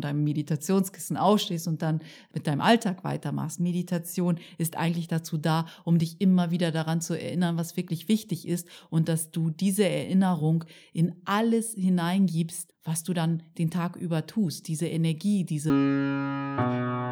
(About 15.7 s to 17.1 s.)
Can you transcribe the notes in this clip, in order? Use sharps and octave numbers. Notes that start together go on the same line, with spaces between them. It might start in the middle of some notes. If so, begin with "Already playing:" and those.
Already playing: C#3
B2